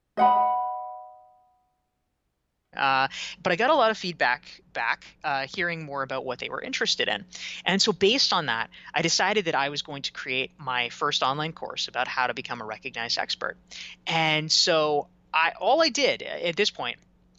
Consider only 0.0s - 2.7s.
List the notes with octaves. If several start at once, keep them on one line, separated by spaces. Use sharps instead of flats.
D#5 F#5 B5